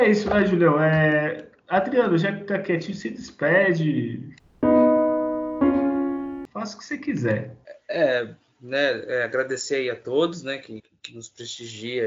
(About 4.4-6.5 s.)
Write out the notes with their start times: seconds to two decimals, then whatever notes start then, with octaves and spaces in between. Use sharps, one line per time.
4.63 B3 D#4
5.61 C#4 F4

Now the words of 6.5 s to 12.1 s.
faça o que você quiser. É, né, é, agradecer aí a todos, né, que, que nos prestigia